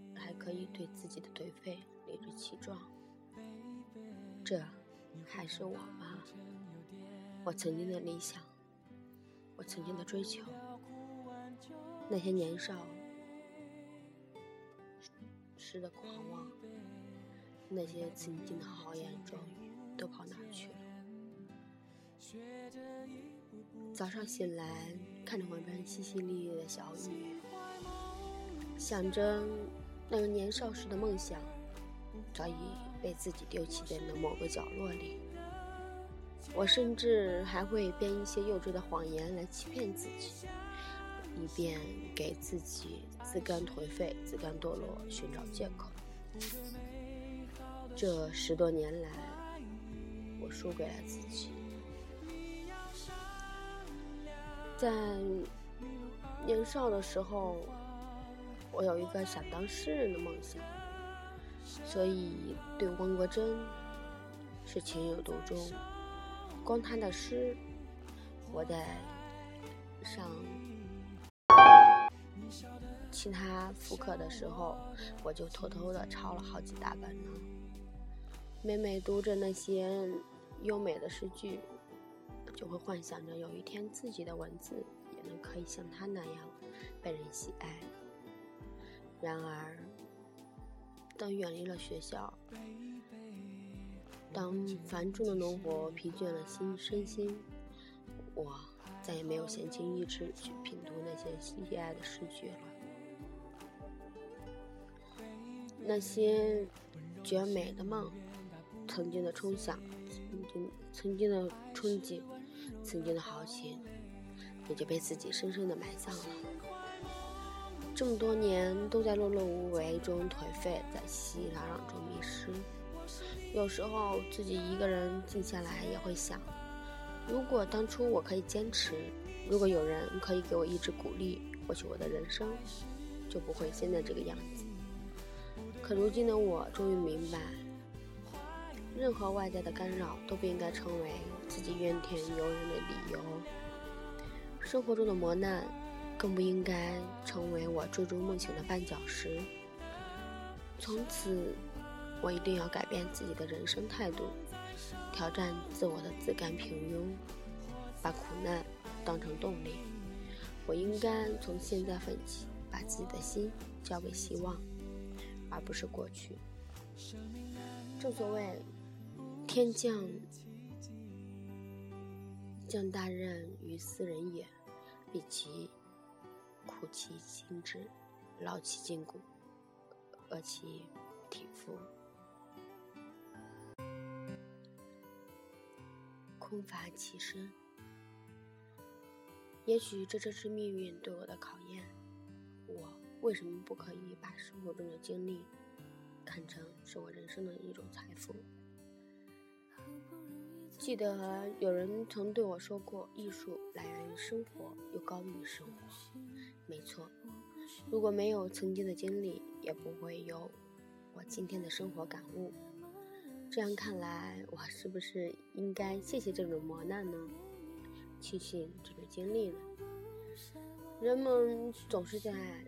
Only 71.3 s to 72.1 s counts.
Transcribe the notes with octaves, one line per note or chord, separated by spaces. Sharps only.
C#6
G5
G#5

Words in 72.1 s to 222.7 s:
其他复课的时候，我就偷偷的抄了好几大本呢。每每读着那些优美的诗句，就会幻想着有一天自己的文字也能可以像他那样被人喜爱。然而，当远离了学校，当繁重的农活疲倦了心身心，我。再也没有闲情逸致去品读那些喜爱的诗句了。那些绝美的梦，曾经的冲想，曾经曾经的憧憬，曾经的豪情，也就被自己深深的埋葬了。这么多年都在碌碌无为中颓废，在熙熙攘攘中迷失。有时候自己一个人静下来，也会想。如果当初我可以坚持，如果有人可以给我一直鼓励，或许我的人生就不会现在这个样子。可如今的我终于明白，任何外在的干扰都不应该成为自己怨天尤人的理由，生活中的磨难更不应该成为我追逐梦想的绊脚石。从此，我一定要改变自己的人生态度。挑战自我的自甘平庸，把苦难当成动力。我应该从现在奋起，把自己的心交给希望，而不是过去。正所谓“天降降大任于斯人也，必其苦其心志，劳其筋骨，饿其体肤。”空乏其身，也许这正是命运对我的考验。我为什么不可以把生活中的经历看成是我人生的一种财富？记得有人曾对我说过：“艺术来源于生活，又高于生活。”没错，如果没有曾经的经历，也不会有我今天的生活感悟。这样看来，我是不是应该谢谢这种磨难呢？庆幸这种经历呢？人们总是在